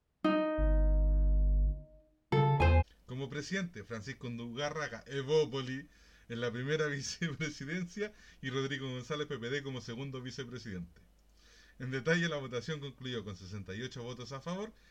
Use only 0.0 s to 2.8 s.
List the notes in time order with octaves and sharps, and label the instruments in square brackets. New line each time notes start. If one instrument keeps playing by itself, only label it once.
[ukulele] D#4
[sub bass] G1
[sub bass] C#3 [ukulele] A4
[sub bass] E2 [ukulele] C5 G#5